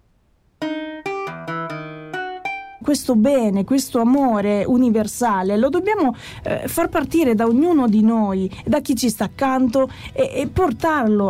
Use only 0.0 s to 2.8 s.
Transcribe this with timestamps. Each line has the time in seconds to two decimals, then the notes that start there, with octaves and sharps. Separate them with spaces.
0.62 D#4
1.06 G4
1.27 E2
1.48 E3
1.70 D#3
2.14 F#4
2.45 G5